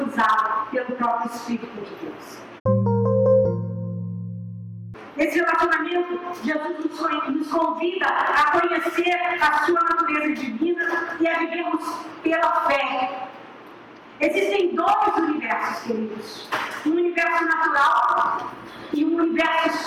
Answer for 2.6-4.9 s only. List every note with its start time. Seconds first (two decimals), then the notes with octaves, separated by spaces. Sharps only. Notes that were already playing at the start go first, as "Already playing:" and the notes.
2.65 A2 G3 C5
2.86 A#4
3.05 C5
3.26 C5
3.45 A2 F3 A#4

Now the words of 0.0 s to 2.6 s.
usados pelo próprio Espírito de Deus.